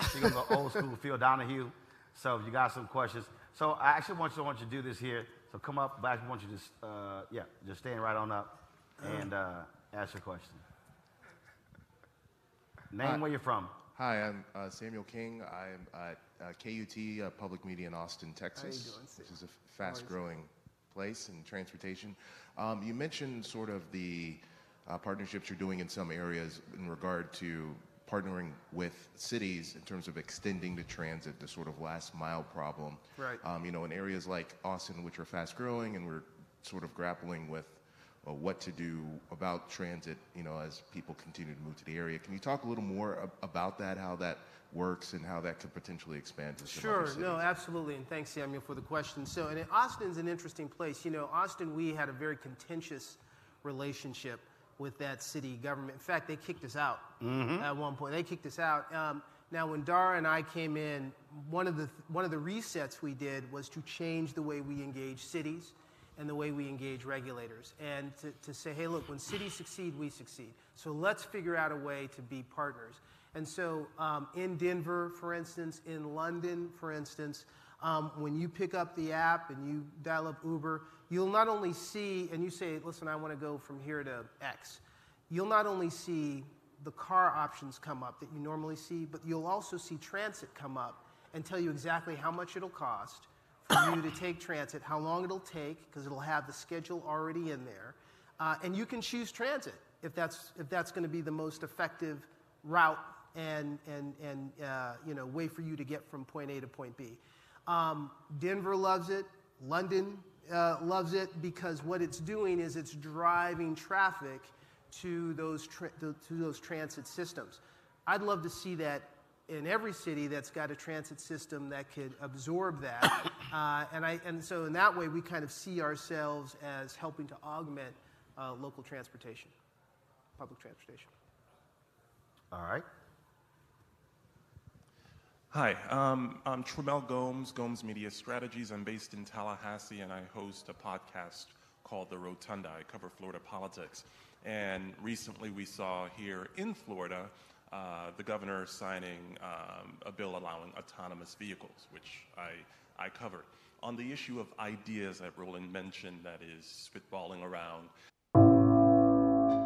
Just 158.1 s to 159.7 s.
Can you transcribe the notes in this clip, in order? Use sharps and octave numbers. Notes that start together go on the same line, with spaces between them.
A1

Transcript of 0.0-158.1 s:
we're gonna go old school Phil Donahue. So if you got some questions. So I actually want you, I want you to do this here. So come up, but I actually want you to, just, uh, yeah, just stand right on up and uh, ask your question. Name where you're from. Hi, I'm uh, Samuel King. I'm at uh, KUT uh, Public Media in Austin, Texas, doing, Sam? which is a fast-growing place in transportation. Um, you mentioned sort of the uh, partnerships you're doing in some areas in regard to partnering with cities in terms of extending the transit, the sort of last mile problem. Right. Um, you know, in areas like Austin, which are fast-growing, and we're sort of grappling with uh, what to do about transit, you know, as people continue to move to the area. Can you talk a little more ab- about that, how that works, and how that could potentially expand to some other Sure, no, cities? absolutely, and thanks, Samuel, for the question. So, and Austin's an interesting place. You know, Austin, we had a very contentious relationship with that city government. In fact, they kicked us out at one point. They kicked us out. Um, now, when Dara and I came in, one of the one of the resets we did was to change the way we engage cities and the way we engage regulators, and to, to say, hey, look, when cities succeed, we succeed. So let's figure out a way to be partners. And so, um, in Denver, for instance, in London, for instance, um, when you pick up the app and you dial up Uber, you'll not only see, and you say, listen, I want to go from here to X, you'll not only see the car options come up that you normally see, but you'll also see transit come up and tell you exactly how much it'll cost for you to take transit, how long it'll take, because it'll have the schedule already in there. Uh, and you can choose transit if that's, if that's going to be the most effective route and, and, and uh, you know, way for you to get from point A to point B. Um, Denver loves it. London uh, loves it because what it's doing is it's driving traffic to those, tra- to those transit systems. I'd love to see that in every city that's got a transit system that could absorb that. Uh, and, I, and so, in that way, we kind of see ourselves as helping to augment uh, local transportation, public transportation. All right. Hi, um, I'm Trimmel Gomes, Gomes Media Strategies. I'm based in Tallahassee and I host a podcast called The Rotunda. I cover Florida politics. And recently we saw here in Florida uh, the governor signing um, a bill allowing autonomous vehicles, which I, I covered. On the issue of ideas that Roland mentioned, that is spitballing around,